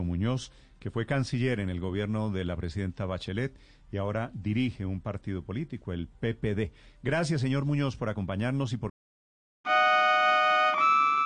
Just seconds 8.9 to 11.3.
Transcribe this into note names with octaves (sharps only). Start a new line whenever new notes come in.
D#5 F#5
D6 E6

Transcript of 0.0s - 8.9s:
Muñoz, que fue canciller en el gobierno de la presidenta Bachelet y ahora dirige un partido político, el PPD. Gracias, señor Muñoz, por acompañarnos y por